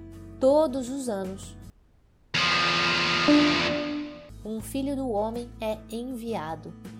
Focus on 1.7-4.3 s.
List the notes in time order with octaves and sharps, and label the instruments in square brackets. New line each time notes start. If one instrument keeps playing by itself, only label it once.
[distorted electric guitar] E2 F3
[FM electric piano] D4